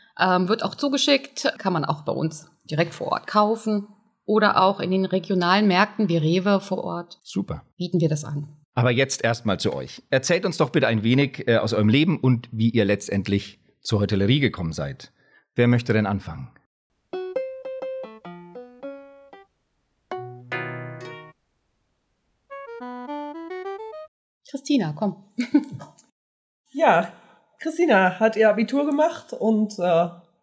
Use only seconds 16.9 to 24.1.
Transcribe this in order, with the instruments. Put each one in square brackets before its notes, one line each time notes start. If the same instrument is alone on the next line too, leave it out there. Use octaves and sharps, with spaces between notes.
[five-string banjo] F#4
C5
C5
C5
A3
F3
B3
C#4
G4
[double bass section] B2 [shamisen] F#4
[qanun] D#3 [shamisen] F#3 [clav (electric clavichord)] B3 E4 F4
[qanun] F#4 A#4
[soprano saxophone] C#5
A#4
B3
D4
E4
F#4
G4
A4
D#5